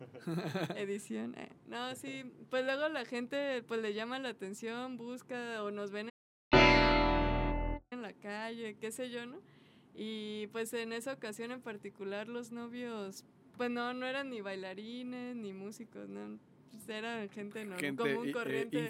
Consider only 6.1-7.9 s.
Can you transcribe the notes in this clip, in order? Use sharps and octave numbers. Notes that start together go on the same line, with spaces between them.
E1 B2 F#3 A#3 D4 E4